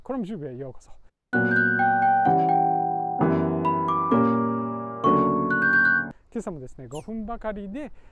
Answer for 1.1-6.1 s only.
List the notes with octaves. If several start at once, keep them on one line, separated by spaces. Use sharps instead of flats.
A#2 F#3 B3 F#6
G6
F#6
G5
G5
E3 G3 C#4 F#5
G5
F#2 E3 G3 B3
B5
D6
A#2 G3 A#3 C#4 D6
D2 C#3 F#3 A#3 D4 C#6
F#6
G6
G6
F#6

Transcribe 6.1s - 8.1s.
今朝もですね5分ばかりで、